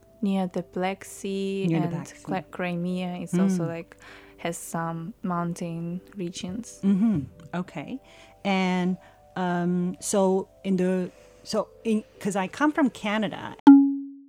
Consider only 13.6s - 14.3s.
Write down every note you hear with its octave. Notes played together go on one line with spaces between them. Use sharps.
C#4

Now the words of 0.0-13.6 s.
near the Black Sea Near the and Black Sea. Crimea, it's also like has some mountain regions. Mm-hmm. Okay. And um, so in the so because I come from Canada,